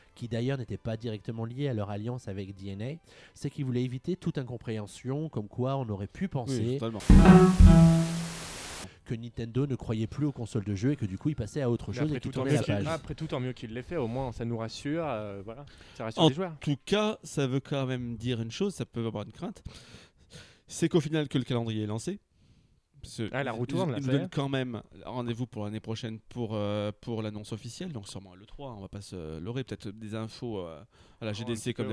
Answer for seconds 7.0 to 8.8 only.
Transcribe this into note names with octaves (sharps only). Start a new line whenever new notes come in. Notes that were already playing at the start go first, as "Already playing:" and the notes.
F#3
E3
F#3
F#3
E3